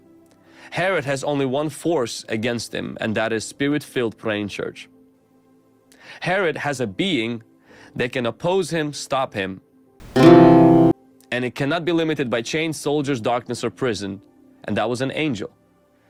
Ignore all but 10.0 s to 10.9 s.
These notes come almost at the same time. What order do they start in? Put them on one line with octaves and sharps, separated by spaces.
C3 C4 E3 F3